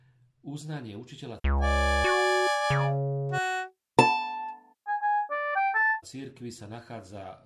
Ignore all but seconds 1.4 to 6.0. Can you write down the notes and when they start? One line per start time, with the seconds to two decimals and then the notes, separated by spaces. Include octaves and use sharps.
1.44 C#2
1.61 D5 G#5
2.04 F#4
2.70 C#3
3.32 F#4
3.99 A5
4.87 G#5
5.02 G#5
5.31 D5
5.56 G5
5.75 A5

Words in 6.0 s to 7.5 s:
církvy sa nachádza